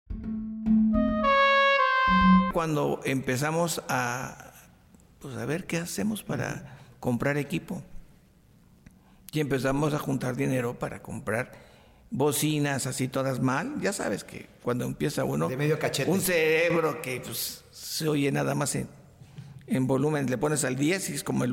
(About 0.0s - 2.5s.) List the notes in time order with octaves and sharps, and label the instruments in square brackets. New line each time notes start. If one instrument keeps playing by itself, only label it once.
[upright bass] A3
A3
A3
[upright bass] C4 [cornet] D#5
[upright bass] A3
[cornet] C#5
C5
[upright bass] F#3
F#3